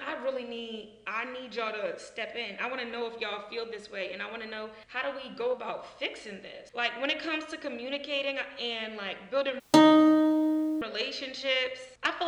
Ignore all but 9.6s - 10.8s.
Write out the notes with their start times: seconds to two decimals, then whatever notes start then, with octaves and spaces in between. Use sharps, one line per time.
9.74 D#4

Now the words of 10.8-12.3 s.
relationships i feel